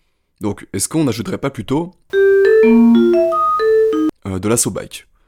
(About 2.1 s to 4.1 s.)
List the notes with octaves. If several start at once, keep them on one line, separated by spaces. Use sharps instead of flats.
G4
A4
A#3
F4
E5
D#6
A4
D#4